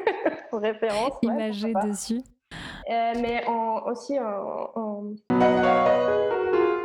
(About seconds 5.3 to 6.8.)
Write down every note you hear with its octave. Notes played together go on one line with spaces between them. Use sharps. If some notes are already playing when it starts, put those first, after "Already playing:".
Already playing: B2 F#3 B3
D#5 F#5
F#5
C#5 F5
B4 D#5
G#4 B4
F#4 A#4
F#4
F4 G#4